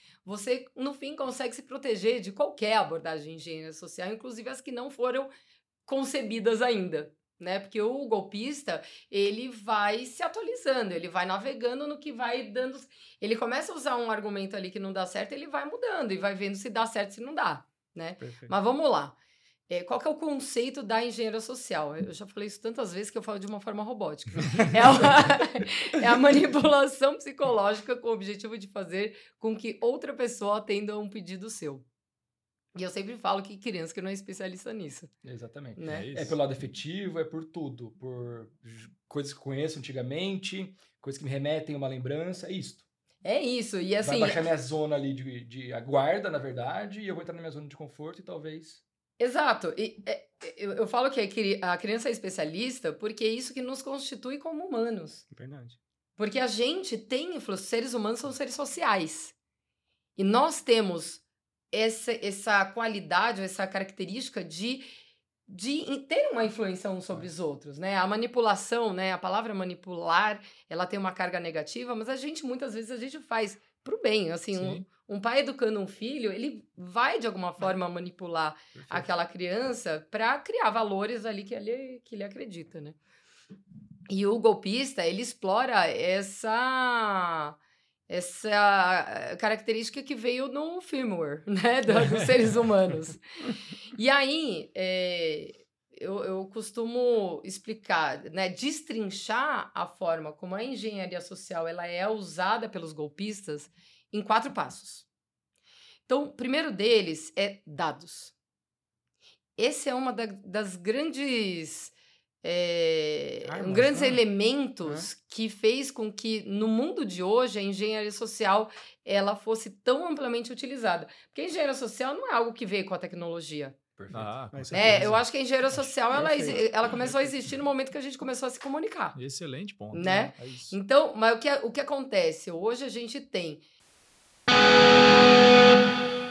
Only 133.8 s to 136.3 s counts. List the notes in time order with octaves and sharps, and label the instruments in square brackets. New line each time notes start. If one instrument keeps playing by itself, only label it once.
[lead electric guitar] G#3 B3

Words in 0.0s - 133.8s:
você, no fim, consegue se proteger de qualquer abordagem de engenharia social, inclusive as que não foram concebidas ainda né? Porque o golpista, ele vai se atualizando, ele vai navegando no que vai dando. Ele começa a usar um argumento ali que não dá certo, ele vai mudando e vai vendo se dá certo, se não dá, né? Perfeito. Mas vamos lá. É, qual que é o conceito da engenharia social? Eu já falei isso tantas vezes que eu falo de uma forma robótica. É, uma, é a manipulação psicológica com o objetivo de fazer com que outra pessoa atenda a um pedido seu. E eu sempre falo que criança que não é especialista nisso. Exatamente. Né? É, é pelo lado efetivo, é por tudo. Por coisas que conheço antigamente, coisas que me remetem a uma lembrança, é isto. É isso. E assim. Vai baixar minha zona ali de, de aguarda, na verdade, e eu vou entrar na minha zona de conforto e talvez. Exato. E, é, eu, eu falo que a criança é especialista porque é isso que nos constitui como humanos. Verdade. Porque a gente tem, seres humanos são seres sociais. E nós temos essa, essa qualidade, essa característica de, de ter uma influência uns sobre os outros, né? A manipulação, né? A palavra manipular, ela tem uma carga negativa, mas a gente, muitas vezes, a gente faz pro bem, assim, um, um, pai educando um filho, ele vai, de alguma forma, manipular Perfeito. aquela criança para criar valores ali que ele, que ele acredita, né? E o golpista, ele explora essa essa característica que veio no firmware, né, dos seres humanos. e aí, é, eu, eu costumo explicar, né, destrinchar a forma como a engenharia social ela é usada pelos golpistas em quatro passos. Então, o primeiro deles é dados. Esse é uma da, das grandes é, Armas, um grandes né? elementos é. que fez com que no mundo de hoje a engenharia social ela fosse tão amplamente utilizada. Porque a engenharia social não é algo que veio com a tecnologia. Perfeito. Ah, é, eu acho que a engenharia social ela, ela começou a existir no momento que a gente começou a se comunicar. Excelente ponto. Né? né? É então, mas o que, o que acontece? Hoje a gente tem